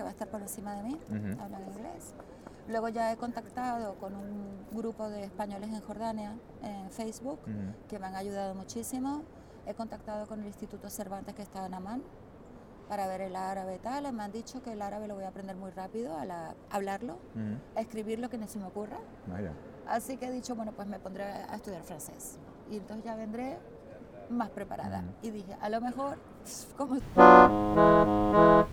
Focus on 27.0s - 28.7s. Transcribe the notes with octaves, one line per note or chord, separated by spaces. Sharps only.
F#3 B3 D4 F4
G#2
E3 G#3
G#2
E3 G#3